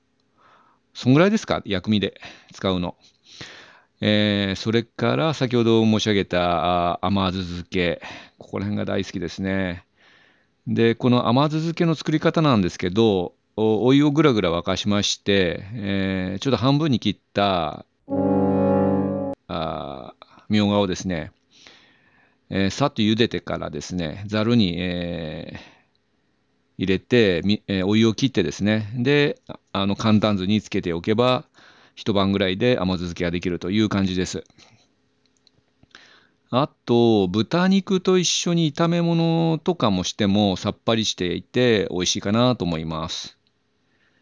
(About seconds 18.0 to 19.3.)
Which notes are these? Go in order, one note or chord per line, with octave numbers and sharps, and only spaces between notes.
G2 D3 C#4